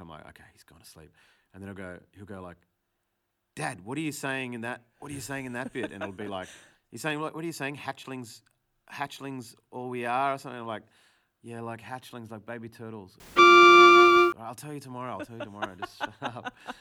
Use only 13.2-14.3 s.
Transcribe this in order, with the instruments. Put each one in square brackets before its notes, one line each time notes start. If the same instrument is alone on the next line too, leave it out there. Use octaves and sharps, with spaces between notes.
[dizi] F4 [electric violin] D6 F6